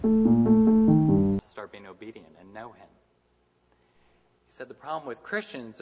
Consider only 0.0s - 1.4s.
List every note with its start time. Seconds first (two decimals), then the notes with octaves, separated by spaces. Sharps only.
0.04 A3
0.25 A#2
0.46 A3
0.67 A3
0.88 D#3
1.08 G2